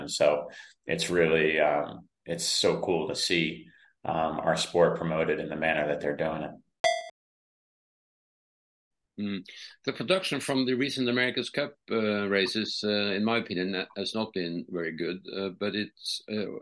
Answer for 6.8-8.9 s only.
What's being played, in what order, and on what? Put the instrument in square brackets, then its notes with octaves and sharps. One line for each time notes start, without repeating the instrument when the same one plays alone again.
[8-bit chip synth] E5 F5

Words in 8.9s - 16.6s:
Mm. The production from the recent America's Cup uh, races, uh, in my opinion, has not been very good, uh, but it's uh,